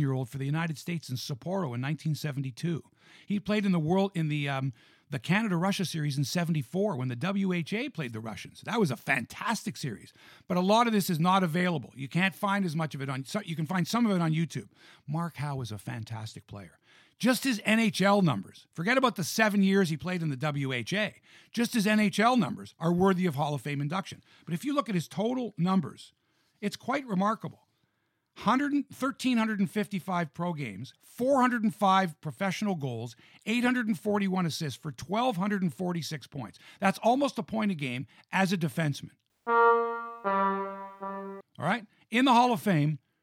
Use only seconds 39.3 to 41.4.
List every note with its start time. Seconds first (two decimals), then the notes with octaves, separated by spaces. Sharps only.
39.48 A#3
40.25 G3
41.02 G3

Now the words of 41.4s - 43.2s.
All right? In the Hall of Fame,